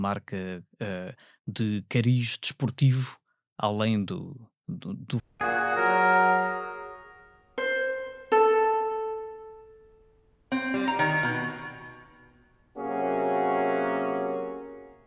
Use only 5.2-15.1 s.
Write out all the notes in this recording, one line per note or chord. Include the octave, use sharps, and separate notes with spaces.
A#2 F#4 G#4 F#5
F#3 A#4
C5
A4
C4
G3
A#5
D#3
B2
C3 F#3 A#3 C#4 F#4 G#4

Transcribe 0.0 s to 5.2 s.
marca uh, de cariz desportivo, além do, do, do